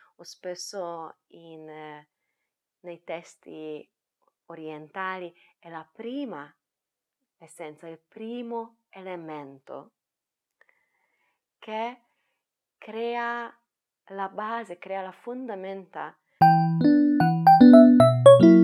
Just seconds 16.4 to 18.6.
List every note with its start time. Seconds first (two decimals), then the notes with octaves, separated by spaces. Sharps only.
16.41 E3 G5
16.81 B3 D4
17.20 E3 F#5
17.47 G5
17.61 B3 D4
17.73 E5
18.00 B2 E5
18.26 C#5
18.40 F#3 A#3 E4